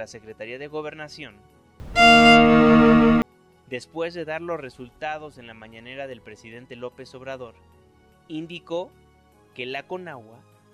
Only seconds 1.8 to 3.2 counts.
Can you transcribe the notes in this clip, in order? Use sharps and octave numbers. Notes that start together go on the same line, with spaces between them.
D#3 A#3 F5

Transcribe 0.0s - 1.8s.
la Secretaría de Gobernación,